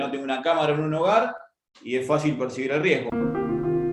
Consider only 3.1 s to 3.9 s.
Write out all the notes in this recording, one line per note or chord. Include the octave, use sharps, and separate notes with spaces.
A#3
D#3 C4
G4
C3
F4
D#3 F4